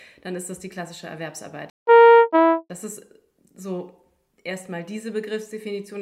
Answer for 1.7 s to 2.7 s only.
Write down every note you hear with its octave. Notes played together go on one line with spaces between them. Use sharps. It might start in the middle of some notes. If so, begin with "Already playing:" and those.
A#4
E4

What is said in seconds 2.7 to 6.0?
Das ist so erstmal diese Begriffsdefinition.